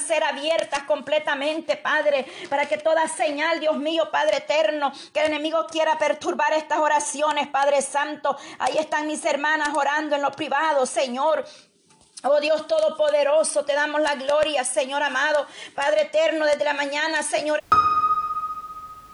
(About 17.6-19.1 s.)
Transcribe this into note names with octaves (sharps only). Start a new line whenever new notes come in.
D#6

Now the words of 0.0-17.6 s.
ser abiertas completamente, Padre, para que toda señal, Dios mío, Padre eterno, que el enemigo quiera perturbar estas oraciones, Padre Santo, ahí están mis hermanas orando en lo privado, Señor. Oh Dios Todopoderoso, te damos la gloria, Señor amado, Padre eterno, desde la mañana, Señor,